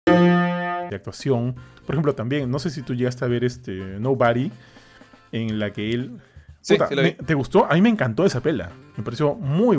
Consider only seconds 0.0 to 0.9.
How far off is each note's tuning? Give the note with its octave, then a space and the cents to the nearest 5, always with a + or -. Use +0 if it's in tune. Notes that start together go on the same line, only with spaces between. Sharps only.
F3 +5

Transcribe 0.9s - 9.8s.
actuación. Por ejemplo, también, no sé si tú llegaste a ver este Nobody, en la que él... ¿Te gustó? A mí me encantó esa pela. Me pareció muy